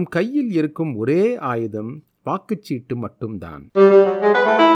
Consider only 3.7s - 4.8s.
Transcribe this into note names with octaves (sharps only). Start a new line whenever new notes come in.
G3
G3
F#3
G#3
B4
A3
E4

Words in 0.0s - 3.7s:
கையில் இருக்கும் ஒரே ஆயுதம் வாக்குச்சீட்டு மட்டும்தான்.